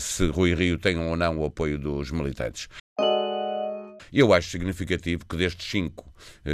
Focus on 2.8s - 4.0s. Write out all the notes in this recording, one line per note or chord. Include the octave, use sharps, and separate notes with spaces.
G#3 F#4 A4 D5 D#5 F#5 F#7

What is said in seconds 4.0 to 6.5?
Eu acho significativo que destes cinco